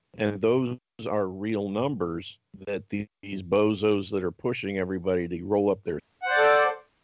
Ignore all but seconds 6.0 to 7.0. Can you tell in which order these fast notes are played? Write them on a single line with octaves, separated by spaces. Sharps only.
F#5 C5 D5 D6 A4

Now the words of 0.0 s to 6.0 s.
And those are real numbers that the, these bozos that are pushing everybody to roll up their